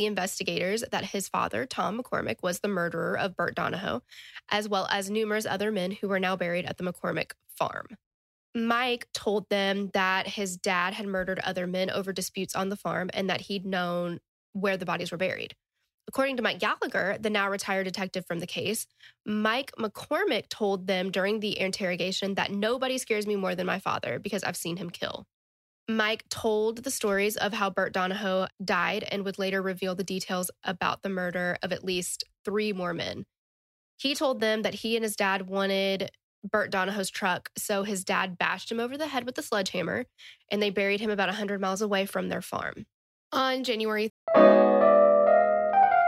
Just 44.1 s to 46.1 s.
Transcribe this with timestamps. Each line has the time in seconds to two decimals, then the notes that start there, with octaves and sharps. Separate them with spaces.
44.28 E5
44.34 G#3 B3 D#4 F#4 C#5 D#5
44.81 D5 E5
45.27 D#5 F5
45.73 G5
45.83 F#5
45.91 F5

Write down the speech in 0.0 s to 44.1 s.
the investigators that his father, Tom McCormick, was the murderer of Bert Donahoe, as well as numerous other men who were now buried at the McCormick farm. Mike told them that his dad had murdered other men over disputes on the farm and that he'd known where the bodies were buried. According to Mike Gallagher, the now retired detective from the case, Mike McCormick told them during the interrogation that nobody scares me more than my father because I've seen him kill. Mike told the stories of how Bert Donahoe died and would later reveal the details about the murder of at least three more men. He told them that he and his dad wanted Bert Donahoe's truck, so his dad bashed him over the head with a sledgehammer and they buried him about 100 miles away from their farm. On January